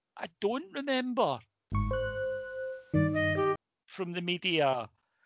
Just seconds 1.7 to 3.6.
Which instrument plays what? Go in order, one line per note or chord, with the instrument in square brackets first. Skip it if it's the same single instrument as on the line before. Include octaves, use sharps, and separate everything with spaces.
[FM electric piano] G1 G#2 C#6
C5 F#6
[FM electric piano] G2 D#3 [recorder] D5
[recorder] D#5
G4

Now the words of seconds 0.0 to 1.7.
I don't remember